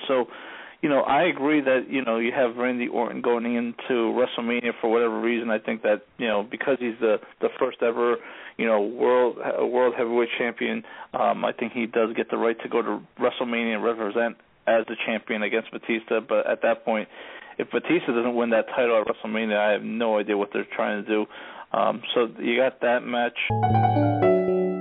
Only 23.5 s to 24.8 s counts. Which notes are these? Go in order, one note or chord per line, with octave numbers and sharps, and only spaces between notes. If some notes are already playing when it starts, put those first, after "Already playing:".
Already playing: A2 A3 G#5
F#5
A2 G5
F#5
D4
F5
F#3 E5
F#3